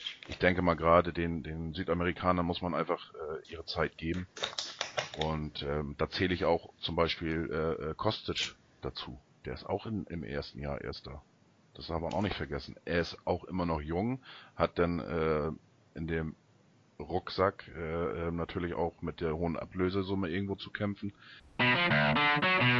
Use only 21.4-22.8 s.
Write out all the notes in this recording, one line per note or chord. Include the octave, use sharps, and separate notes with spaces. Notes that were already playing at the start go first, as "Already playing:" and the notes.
B2
F3
D2
D3
F#3
B2